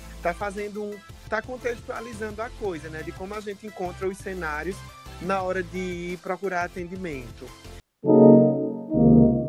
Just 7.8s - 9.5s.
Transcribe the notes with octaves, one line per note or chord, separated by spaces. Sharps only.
C#3 F#3 A#3 D#4 A4
C#2 C3 D#3 A#3 D#4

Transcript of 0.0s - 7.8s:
está fazendo um. Está contextualizando a coisa, né? De como a gente encontra os cenários na hora de procurar atendimento.